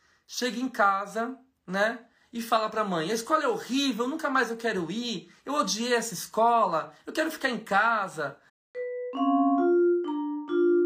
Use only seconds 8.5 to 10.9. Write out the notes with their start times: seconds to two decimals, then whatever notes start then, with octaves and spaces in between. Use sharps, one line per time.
8.75 B4
9.13 C4 C#4 F5
9.58 F4
10.04 D4 A#5
10.48 D4 F4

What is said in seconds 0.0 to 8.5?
chega em casa, né? E fala para a mãe: a escola é horrível, nunca mais eu quero ir, eu odiei essa escola, eu quero ficar em casa.